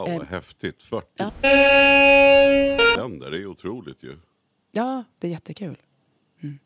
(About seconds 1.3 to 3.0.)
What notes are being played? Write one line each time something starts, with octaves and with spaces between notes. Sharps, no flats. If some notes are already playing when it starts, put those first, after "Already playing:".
C#4
A#4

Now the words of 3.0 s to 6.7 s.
länder, det är otroligt ju. ja, det är jättekul.